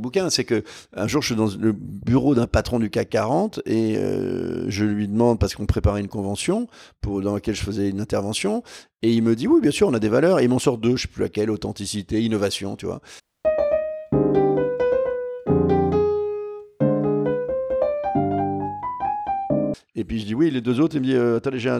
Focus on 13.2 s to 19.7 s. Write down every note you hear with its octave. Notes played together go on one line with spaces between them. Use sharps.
D#5
D5
D#5
D3 G3 C4 D#4 G#4
G4
B4
B4
C5
B4
F2 D3 G3 C4 G#4
G4
G#4
D3 G#3 D4 C5
G#4
B4
C5
C5
D5
G5
G2 D3 G3 D4 F5
F5
G5
G#5
B5
G5
G#5
G5
D3 G#3 C4 D#4 D5